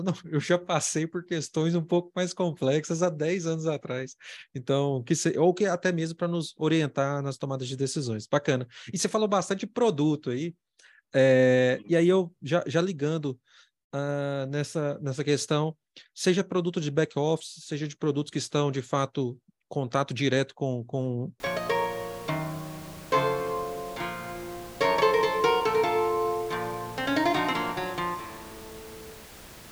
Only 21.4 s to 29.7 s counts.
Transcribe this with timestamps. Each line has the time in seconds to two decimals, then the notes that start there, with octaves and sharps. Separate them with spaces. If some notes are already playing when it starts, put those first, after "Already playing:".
21.43 A#2 F3 C#5
21.57 D#5
21.69 A#4 C#5
22.28 F#2 D#3
23.12 F#2 C#3 F3 A4 C5
23.96 A#2 F3
24.81 F#2 F3 A#4 C#5
24.98 C#5
25.02 A4 C5
25.14 A#4
25.23 A4 C5
25.44 F#4 A#4
25.65 A#2 F3 A4
25.75 A#4
25.83 F4 A4
26.50 A#2 F3
26.98 C4
27.07 C#4
27.16 D#4
27.25 F4
27.34 A#2 F3 D#4 F#4
27.48 C4
27.55 F#3 A#3
27.77 F#3
27.98 F3
28.19 A2